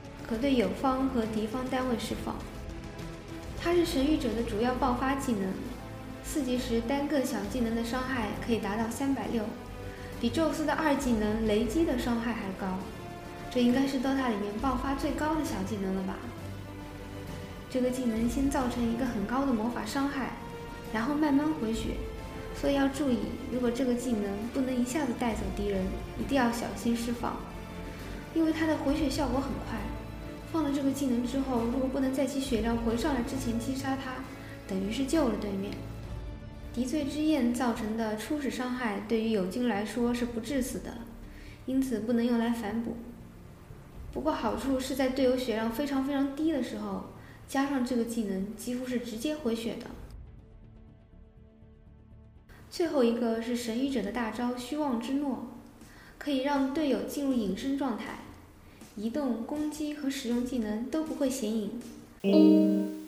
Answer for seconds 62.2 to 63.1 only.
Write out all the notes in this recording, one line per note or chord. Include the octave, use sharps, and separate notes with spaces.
G3 A3 D#4